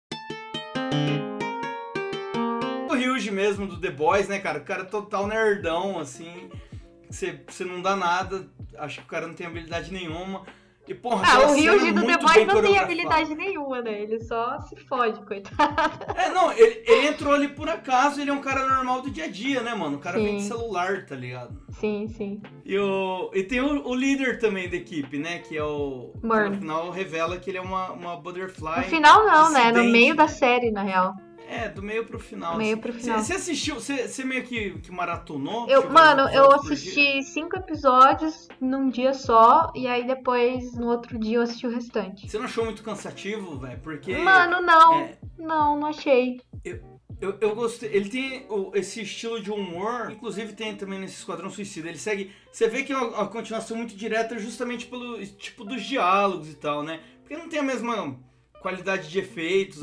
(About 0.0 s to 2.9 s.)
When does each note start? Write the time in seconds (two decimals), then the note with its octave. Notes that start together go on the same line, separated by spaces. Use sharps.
0.12 A5
0.30 A4
0.54 D#5
0.75 C4
0.92 D3
1.07 G#3
1.40 A#4
1.63 C#5
1.95 G4
2.13 A4
2.34 A#3
2.61 C4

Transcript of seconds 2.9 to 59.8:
o Ryuji mesmo, do The Boys, né, cara? O cara total nerdão, assim. Você, você não dá nada, acho que o cara não tem habilidade nenhuma. E, porra, Ah, o Ryuji do The Boys não tem habilidade nenhuma, né? Ele só se fode, coitado. É, não, ele, ele entrou ali por acaso, ele é um cara normal do dia a dia, né, mano? O cara vem de Sim. celular, tá ligado? Sim, sim. E, o, e tem o, o líder também da equipe, né? Que é o. Murn. No final revela que ele é uma, uma butterfly. No final não, né? No meio da série, na real. É, do meio pro final. Meio assim. pro final. Você assistiu, você meio que, que maratonou? Eu, Chegou mano, eu dia? assisti cinco episódios num dia só, e aí depois, no outro dia, eu assisti o restante. Você não achou muito cansativo, velho? Porque. Mano, não. é, Não, não achei. Eu, eu gostei. Ele tem esse estilo de humor, inclusive tem também nesse Esquadrão Suicida. Ele segue. Você vê que é uma, uma continuação muito direta justamente pelo tipo dos diálogos e tal, né? Porque não tem a mesma qualidade de efeitos,